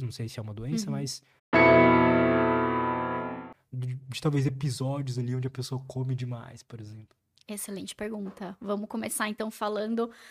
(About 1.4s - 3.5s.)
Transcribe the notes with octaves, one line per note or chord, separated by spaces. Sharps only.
F2 B2 E4 E5 G#6 C#7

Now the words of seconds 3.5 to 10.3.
de, de talvez episódios ali onde a pessoa come demais, por exemplo. Excelente pergunta. Vamos começar então falando